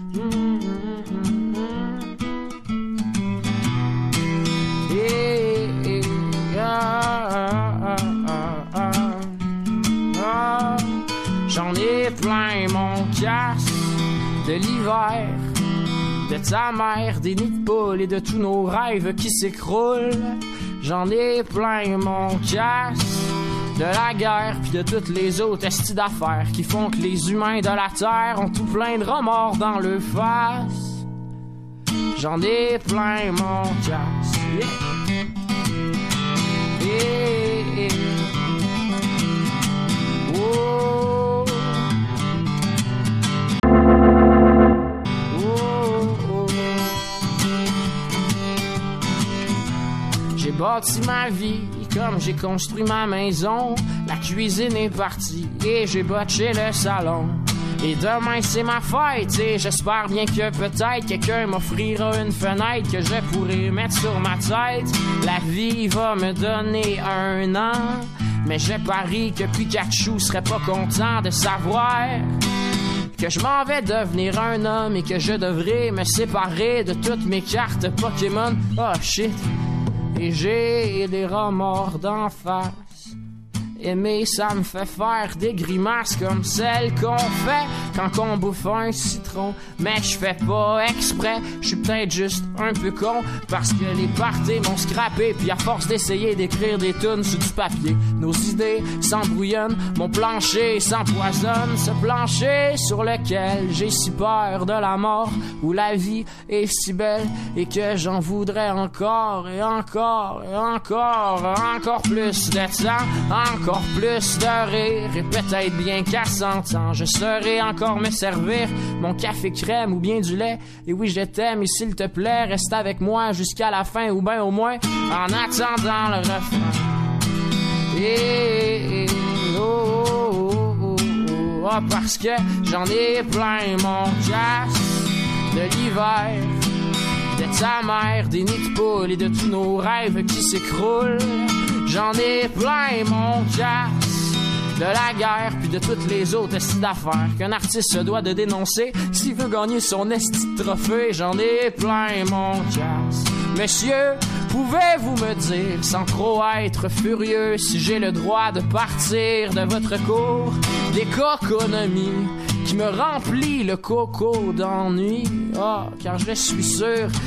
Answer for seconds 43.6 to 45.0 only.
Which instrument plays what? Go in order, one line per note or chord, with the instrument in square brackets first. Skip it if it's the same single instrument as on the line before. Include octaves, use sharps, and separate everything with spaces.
[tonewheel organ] D2 A3 B3 C4 F4